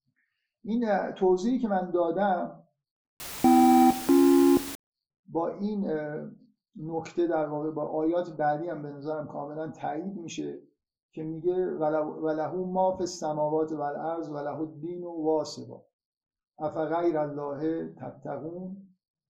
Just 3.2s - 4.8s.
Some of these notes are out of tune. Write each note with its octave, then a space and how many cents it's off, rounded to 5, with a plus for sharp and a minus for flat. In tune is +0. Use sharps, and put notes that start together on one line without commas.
B3 +35 E4 +0 G5 -25
C#4 +0 F4 +0